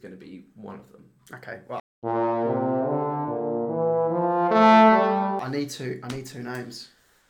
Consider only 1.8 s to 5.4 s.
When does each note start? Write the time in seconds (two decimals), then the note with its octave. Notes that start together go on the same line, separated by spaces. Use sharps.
2.04 A#2
2.45 C3
2.86 D3
3.27 A#2
3.68 E3
4.10 F3
4.51 A3
4.92 G3